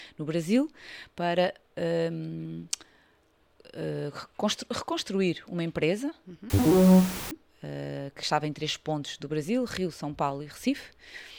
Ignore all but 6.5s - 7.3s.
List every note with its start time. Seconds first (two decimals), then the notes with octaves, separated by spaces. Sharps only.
6.53 G2
6.59 B3
6.65 D#3
6.71 F#3